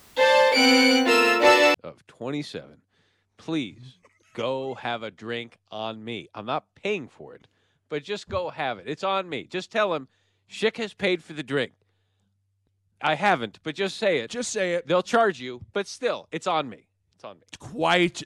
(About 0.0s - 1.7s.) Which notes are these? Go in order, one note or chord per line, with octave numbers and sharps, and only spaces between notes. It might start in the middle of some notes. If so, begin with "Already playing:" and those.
C5 D5 A5
B3 C4 F#6 C#7 D7
A3 F4 A#4 E6
D4 F#4 B4 D5 A5 E6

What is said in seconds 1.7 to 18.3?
of 27. Please go have a drink on me. I'm not paying for it, but just go have it. It's on me. Just tell him Schick has paid for the drink. I haven't, but just say it. Just say it. They'll charge you, but still, it's on me. It's on me. Quite